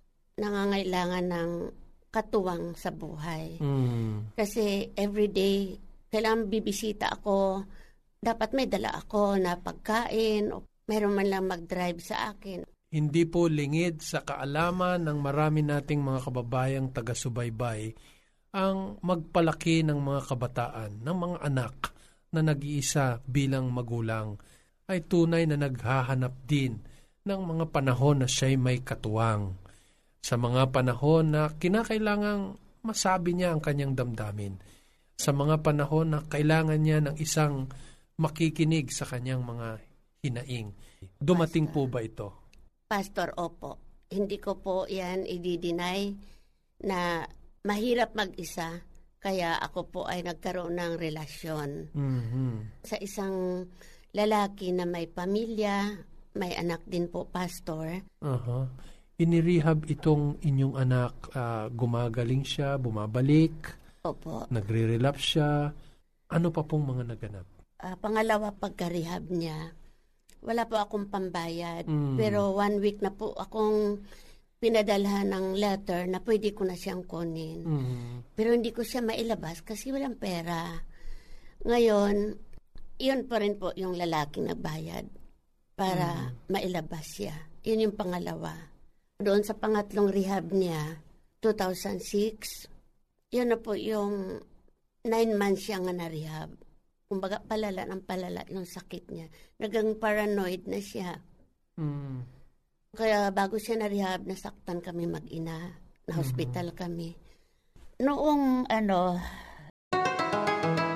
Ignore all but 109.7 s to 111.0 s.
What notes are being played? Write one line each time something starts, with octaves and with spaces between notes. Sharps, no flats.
F#4
C5
E4
G#3
G#4
E3
E4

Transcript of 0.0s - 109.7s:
nangangailangan ng katuwang sa buhay. Mm. Kasi everyday, kailangan bibisita ako. Dapat may dala ako na pagkain o meron man lang mag-drive sa akin. Hindi po lingid sa kaalaman ng marami nating mga kababayang taga-subaybay ang magpalaki ng mga kabataan, ng mga anak na nag-iisa bilang magulang ay tunay na naghahanap din ng mga panahon na siya'y may katuwang. Sa mga panahon na kinakailangang masabi niya ang kanyang damdamin. Sa mga panahon na kailangan niya ng isang makikinig sa kanyang mga hinaing. Dumating po ba ito? Pastor, opo. Hindi ko po yan i-deny na mahirap mag-isa. Kaya ako po ay nagkaroon ng relasyon Mhm. sa isang lalaki na may pamilya, may anak din po, Pastor. Aha. Inirehab itong inyong anak, ah, gumagaling siya, bumabalik, Opo. nagre-relapse siya. Ano pa pong mga naganap? Ah, pangalawa, pagka-rehab niya, wala po akong pambayad. Mm. Pero one week na po akong pinadalhan ng letter na pwede ko na siyang kunin. Mhm. Pero hindi ko siya mailabas kasi walang pera. Ngayon, iyon pa rin po yung lalaking nagbayad para mailabas siya. Yun yung pangalawa. Doon sa pangatlong rehab niya, 2006, yun na po yung nine months siya nga na-rehab. Kumbaga, palala ng palala yung sakit niya. Nagang paranoid na siya. Mm. Kaya bago siya na-rehab, nasaktan kami mag-ina. Na-hospital kami. Noong ano,